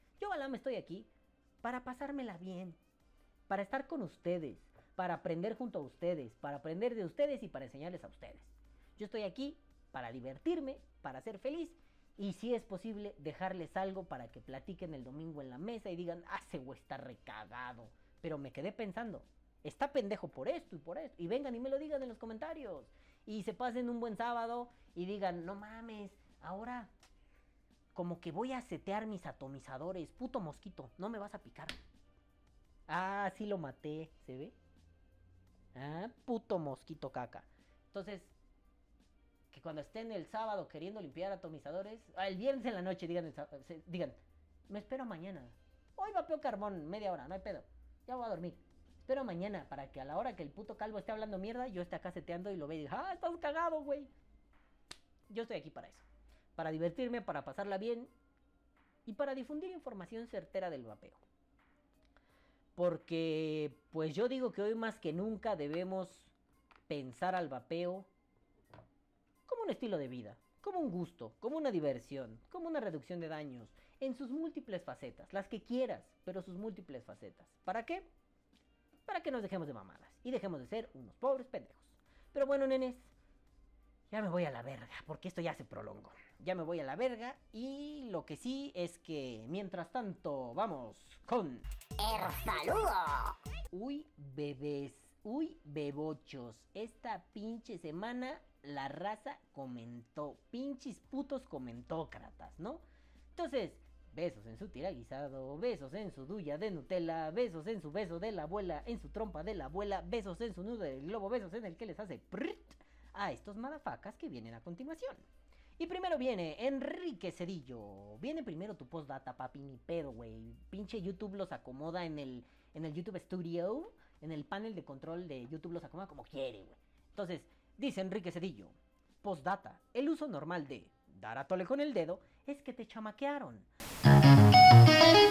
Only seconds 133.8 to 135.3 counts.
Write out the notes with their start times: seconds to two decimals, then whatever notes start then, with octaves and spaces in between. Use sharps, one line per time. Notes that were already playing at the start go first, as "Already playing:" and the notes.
134.05 C#2
134.24 C#3
134.37 G#2
134.54 F#5
134.71 A#2
134.87 D#4
135.01 E4
135.14 G#4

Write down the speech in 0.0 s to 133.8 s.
Yo, Balam, estoy aquí para pasármela bien, para estar con ustedes, para aprender junto a ustedes, para aprender de ustedes y para enseñarles a ustedes. Yo estoy aquí para divertirme, para ser feliz y si es posible dejarles algo para que platiquen el domingo en la mesa y digan, ah, ese güey está recagado. Pero me quedé pensando, está pendejo por esto y por esto. Y vengan y me lo digan en los comentarios. Y se pasen un buen sábado y digan, no mames, ahora como que voy a setear mis atomizadores. Puto mosquito, no me vas a picar. Ah, sí lo maté, ¿se ve? Ah, puto mosquito caca. Entonces, que cuando estén el sábado queriendo limpiar atomizadores, ah, el viernes en la noche digan, digan, me espero mañana. Hoy vapeo carbón, media hora, no hay pedo. Ya voy a dormir. Espero mañana para que a la hora que el puto calvo esté hablando mierda, yo esté acá seteando y lo vea y diga, ah, estás cagado, güey. Yo estoy aquí para eso. Para divertirme, para pasarla bien y para difundir información certera del vapeo. Porque, pues yo digo que hoy más que nunca debemos pensar al vapeo como un estilo de vida, como un gusto, como una diversión, como una reducción de daños, en sus múltiples facetas, las que quieras, pero sus múltiples facetas. ¿Para qué? Para que nos dejemos de mamadas y dejemos de ser unos pobres pendejos. Pero bueno, nenes, ya me voy a la verga, porque esto ya se prolongó. Ya me voy a la verga y lo que sí es que mientras tanto vamos con... El saludo. Uy, bebés, uy, bebochos. Esta pinche semana la raza comentó, pinches putos comentócratas, ¿no? Entonces, besos en su tira guisado, besos en su duya de Nutella, besos en su beso de la abuela, en su trompa de la abuela, besos en su nudo del globo, besos en el que les hace prrt a estos madafacas que vienen a continuación. Y primero viene Enrique Cedillo. Viene primero tu postdata, papi, ni pedo, güey. Pinche YouTube los acomoda en el, en el YouTube Studio. En el panel de control de YouTube los acomoda como quiere, güey. Entonces, dice Enrique Cedillo. Postdata. El uso normal de dar a tole con el dedo es que te chamaquearon.